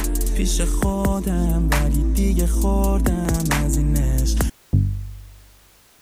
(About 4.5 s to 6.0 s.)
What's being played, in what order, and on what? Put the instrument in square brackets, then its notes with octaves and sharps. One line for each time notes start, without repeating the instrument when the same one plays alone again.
[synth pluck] G1